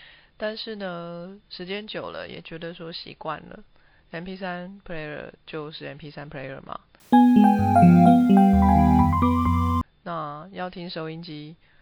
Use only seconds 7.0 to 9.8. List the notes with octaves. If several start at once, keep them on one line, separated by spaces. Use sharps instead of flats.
B3 G#5
G#3
G5
G2
F5
F3
B3 F5
G3
G5
D#2
B5
G#5
D#3
F2 B5
C6
B3 D6
F2 C6